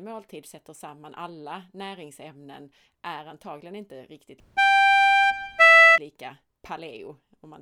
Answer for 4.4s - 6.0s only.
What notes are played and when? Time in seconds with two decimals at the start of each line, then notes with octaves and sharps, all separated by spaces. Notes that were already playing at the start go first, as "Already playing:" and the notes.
4.58 G5
5.60 E5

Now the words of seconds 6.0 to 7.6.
lika paleo om man